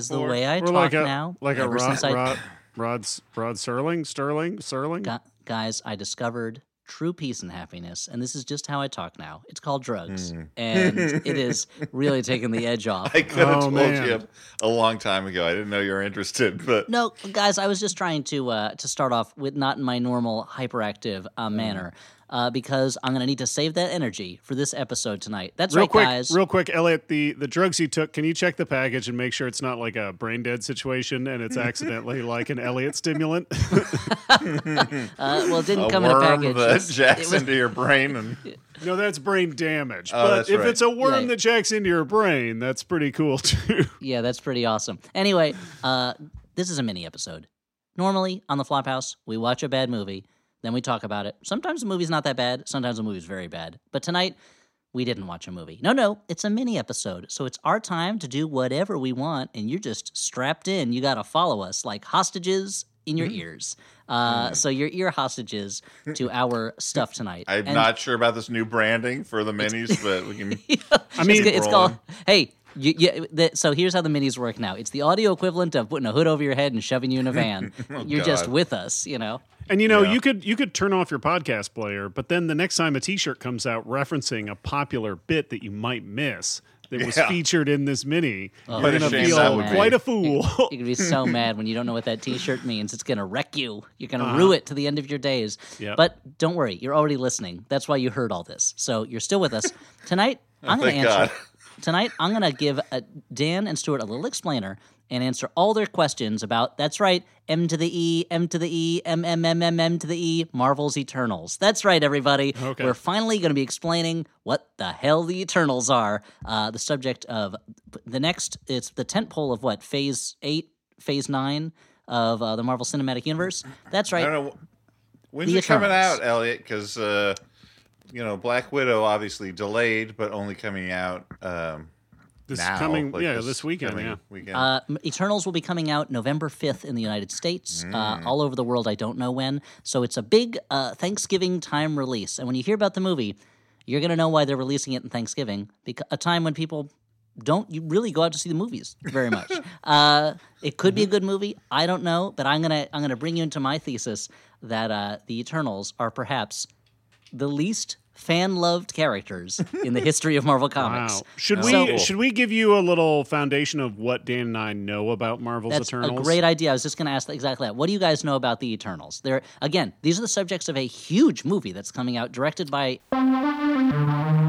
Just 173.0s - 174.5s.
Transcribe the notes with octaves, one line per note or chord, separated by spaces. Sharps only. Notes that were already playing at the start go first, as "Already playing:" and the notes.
C4
D4
C4
D3
D3
D#3